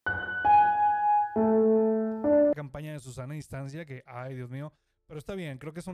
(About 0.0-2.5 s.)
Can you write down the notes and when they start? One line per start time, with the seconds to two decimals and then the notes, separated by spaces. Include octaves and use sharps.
0.06 F#6
0.45 G#5
1.36 A3
2.24 D4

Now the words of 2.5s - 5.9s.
campaña de Susana Instancia, que, ay, Dios mío, pero está bien, creo que es,